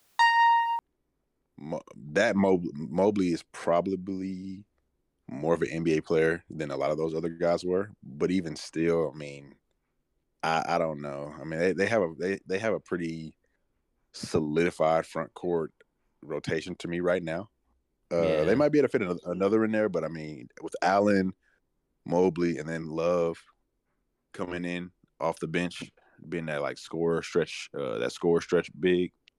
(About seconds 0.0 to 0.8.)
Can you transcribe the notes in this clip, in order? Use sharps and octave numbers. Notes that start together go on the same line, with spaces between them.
A#5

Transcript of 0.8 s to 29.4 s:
Mo- that Mob- Mobley is probably more of an NBA player than a lot of those other guys were. But even still, I mean, I, I don't know. I mean, they, they have a they, they have a pretty solidified front court rotation to me right now. Uh, Yeah. They might be able to fit another, another in there, but I mean, with Allen, Mobley, and then Love coming in off the bench, being that like score stretch, uh, that score stretch big.